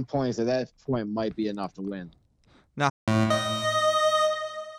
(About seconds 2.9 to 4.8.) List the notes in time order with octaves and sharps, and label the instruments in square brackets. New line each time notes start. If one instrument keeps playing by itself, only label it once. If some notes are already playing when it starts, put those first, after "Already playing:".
[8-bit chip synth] A2
D#5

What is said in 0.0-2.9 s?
points at that point might be enough to win. Now,